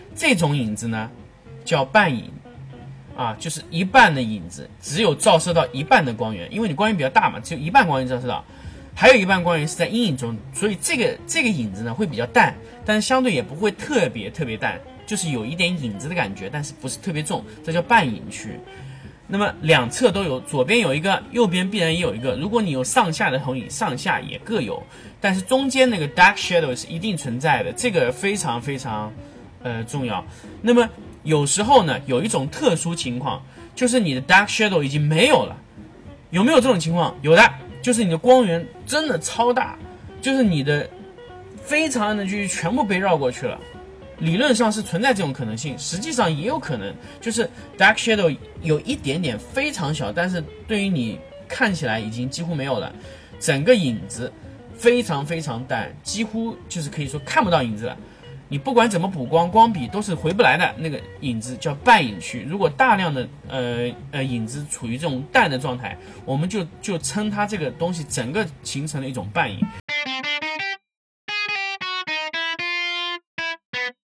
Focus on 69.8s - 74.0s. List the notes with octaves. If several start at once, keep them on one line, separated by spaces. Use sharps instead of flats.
D4
C4
D4
D#4
G4
G#4
G#4
G4
F#4
D#4
E4
F4
E4
B3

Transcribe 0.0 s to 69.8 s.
这种影子呢。叫半影，啊，就是一半的影子，只有照射到一半的光源，因为你光源比较大嘛，只有一半光源照射到，还有一半光源是在阴影中，所以这个这个影子呢会比较淡，但是相对也不会特别特别淡，就是有一点影子的感觉，但是不是特别重，这叫半影区。那么两侧都有，左边有一个，右边必然也有一个。如果你有上下的投影，上下也各有，但是中间那个 dark shadow 是一定存在的，这个非常非常 呃重要。那么。有时候呢，有一种特殊情况，就是你的 dark shadow 已经没有了。有没有这种情况？有的，就是你的光源真的超大，就是你的非常暗的区域全部被绕过去了。理论上是存在这种可能性，实际上也有可能，就是 dark shadow 有一点点非常小，但是对于你看起来已经几乎没有了，整个影子非常非常淡，几乎就是可以说看不到影子了。你不管怎么补光，光笔都是回不来的那个影子叫半影区。如果大量的呃呃影子处于这种淡的状态，我们就就称它这个东西整个形成了一种半影。